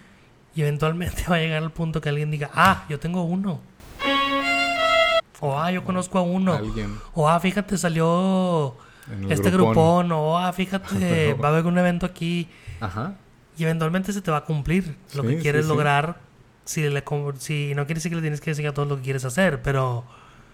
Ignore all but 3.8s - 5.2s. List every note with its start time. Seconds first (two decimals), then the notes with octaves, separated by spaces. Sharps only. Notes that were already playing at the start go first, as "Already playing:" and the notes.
3.99 C#4 C#5
4.41 F5
4.78 E5 F5